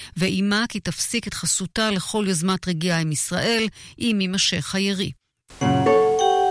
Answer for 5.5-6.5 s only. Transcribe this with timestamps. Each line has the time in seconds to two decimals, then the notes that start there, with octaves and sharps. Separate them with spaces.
5.61 F#2 A#2 C#3 F#5
5.86 A4 C#5
6.19 G4 F#5 G5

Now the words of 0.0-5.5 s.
ואיימה כי תפסיק את חסותה לכל יוזמת רגיעה עם ישראל אם יימשך הירי.